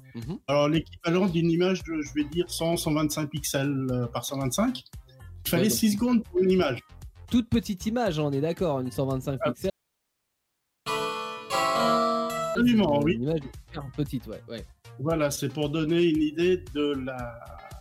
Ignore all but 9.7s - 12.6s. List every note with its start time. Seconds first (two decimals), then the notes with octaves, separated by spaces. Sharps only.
10.87 A3 D4 B4
11.50 C#4 E4 G4 C5 C#5
11.75 A#3 E4
12.30 E5